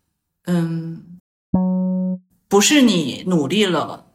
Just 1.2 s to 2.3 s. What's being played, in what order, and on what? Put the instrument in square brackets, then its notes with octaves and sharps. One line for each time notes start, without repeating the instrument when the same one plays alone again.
[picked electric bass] F#3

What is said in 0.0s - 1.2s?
嗯，